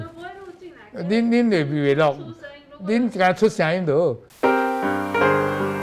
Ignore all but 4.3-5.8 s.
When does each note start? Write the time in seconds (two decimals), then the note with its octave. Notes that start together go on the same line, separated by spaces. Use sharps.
4.43 C4 G4 A#4
4.83 G2
5.14 A#4
5.21 G1 G#4 C5
5.60 G3